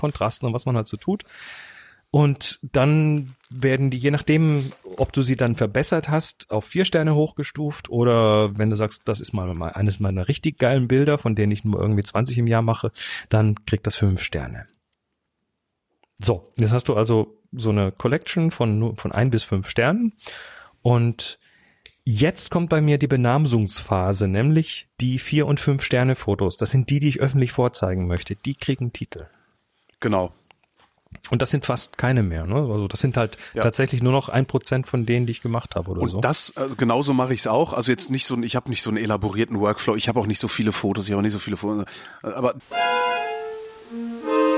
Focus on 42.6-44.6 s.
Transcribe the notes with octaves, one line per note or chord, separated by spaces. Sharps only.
B4 F5 G#5
A4
A#3
D#4 A4 C5